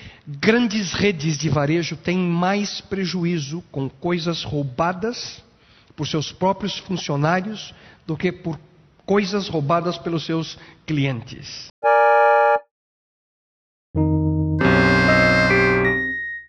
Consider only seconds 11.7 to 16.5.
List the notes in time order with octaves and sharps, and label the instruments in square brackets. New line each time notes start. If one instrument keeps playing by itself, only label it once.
[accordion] A#4 D5 G#5
[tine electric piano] F2 D#3 D#4
[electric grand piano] B1 F#2 [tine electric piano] C4 [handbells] G4 [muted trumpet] C5
[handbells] D#5 E6 C7
G4 B6 D7
A#6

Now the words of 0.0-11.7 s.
grandes redes de varejo têm mais prejuízo com coisas roubadas por seus próprios funcionários do que por coisas roubadas pelos seus clientes.